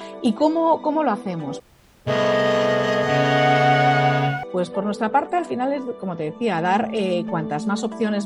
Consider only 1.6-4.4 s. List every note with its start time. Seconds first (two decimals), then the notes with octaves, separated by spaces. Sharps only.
2.07 C2 A3 B3 G#4 D#5
3.09 C#3 F#5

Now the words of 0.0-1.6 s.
¿Y cómo, cómo, lo hacemos?